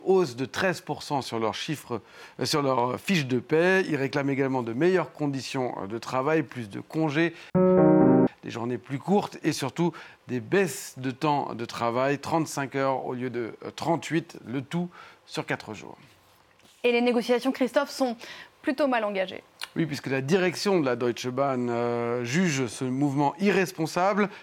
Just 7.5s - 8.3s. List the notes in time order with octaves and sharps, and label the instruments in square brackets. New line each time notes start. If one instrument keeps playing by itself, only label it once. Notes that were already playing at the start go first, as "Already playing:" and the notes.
[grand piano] F#3
D#3
C3